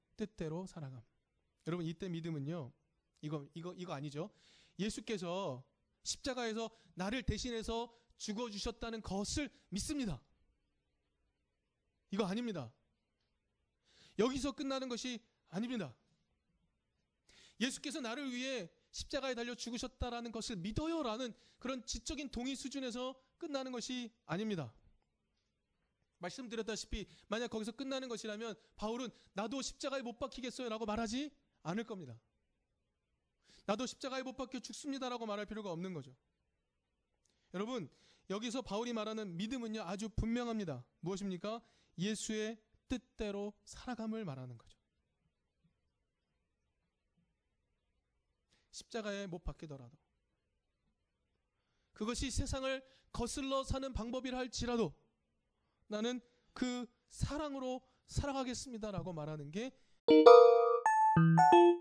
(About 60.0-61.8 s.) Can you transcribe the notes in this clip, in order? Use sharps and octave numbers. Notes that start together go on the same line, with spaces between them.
D#4 A#4
A#4 B4 F5 D6 D#6
A5
E3
F#5 A5
F4 A5